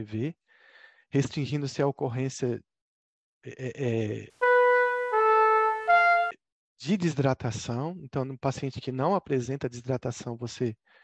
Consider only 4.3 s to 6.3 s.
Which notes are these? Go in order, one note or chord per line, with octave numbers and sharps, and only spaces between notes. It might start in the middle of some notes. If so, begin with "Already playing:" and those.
B4
A4
F5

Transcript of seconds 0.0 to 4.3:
EV, restringindo-se a ocorrência é,